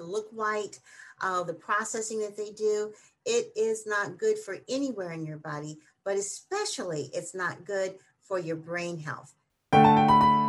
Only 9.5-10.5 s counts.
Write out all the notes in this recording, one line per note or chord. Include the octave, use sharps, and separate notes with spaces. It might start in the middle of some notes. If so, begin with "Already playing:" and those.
D3 A3 G5
A5
G5
B5
B5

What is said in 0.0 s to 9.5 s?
look white, uh, the processing that they do, it is not good for anywhere in your body, but especially it's not good for your brain health.